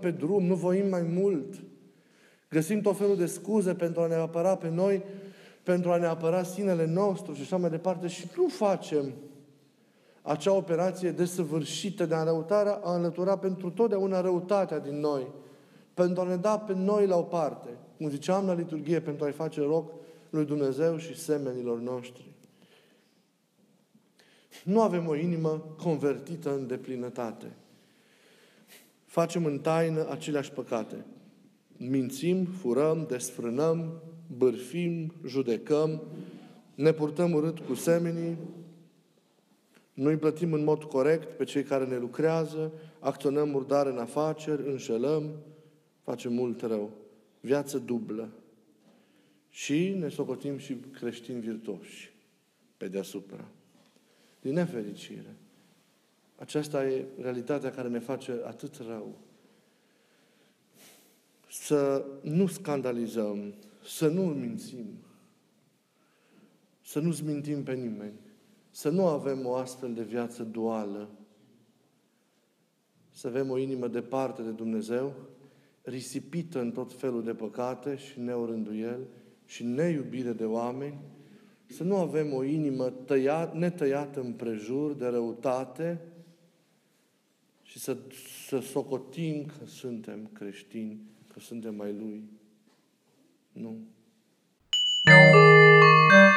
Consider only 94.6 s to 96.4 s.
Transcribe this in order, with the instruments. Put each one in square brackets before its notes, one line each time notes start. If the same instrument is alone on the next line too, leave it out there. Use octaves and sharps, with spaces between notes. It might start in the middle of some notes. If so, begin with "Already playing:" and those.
[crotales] F#7
[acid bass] D#3 [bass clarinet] F#3 [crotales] A6 C7
[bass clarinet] G#4 [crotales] D6
[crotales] C#6
[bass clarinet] G3 [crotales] G6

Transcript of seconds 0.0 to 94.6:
pe drum, nu voim mai mult. Găsim tot felul de scuze pentru a ne apăra pe noi, pentru a ne apăra sinele nostru și așa mai departe și nu facem acea operație desăvârșită de înrăutare a înlătura pentru totdeauna răutatea din noi, pentru a ne da pe noi la o parte, cum ziceam la liturghie, pentru a-i face rog lui Dumnezeu și semenilor noștri. Nu avem o inimă convertită în deplinătate. Facem în taină aceleași păcate. Mințim, furăm, desfrânăm, bârfim, judecăm, ne purtăm urât cu semenii, nu îi plătim în mod corect pe cei care ne lucrează, acționăm murdar în afaceri, înșelăm, facem mult rău. Viață dublă. Și ne socotim și creștini virtuoși pe deasupra. Din nefericire. Aceasta e realitatea care ne face atât rău. Să nu scandalizăm, să nu mințim, să nu zmintim pe nimeni, să nu avem o astfel de viață duală, să avem o inimă departe de Dumnezeu, risipită în tot felul de păcate și neorânduiel și neiubire de oameni, să nu avem o inimă tăiat, netăiată în prejur de răutate și să, să socotim că suntem creștini, că suntem mai Lui. Nu.